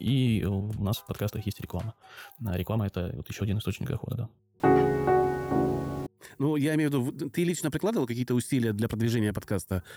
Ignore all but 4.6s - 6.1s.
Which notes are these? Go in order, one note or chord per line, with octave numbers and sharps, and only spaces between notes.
D2 C#3 E3 F#4 G#4
F#4
D2 C#3 E3 F#4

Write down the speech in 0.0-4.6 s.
и у нас в подкастах есть реклама. Реклама— это вот еще один источник дохода, да.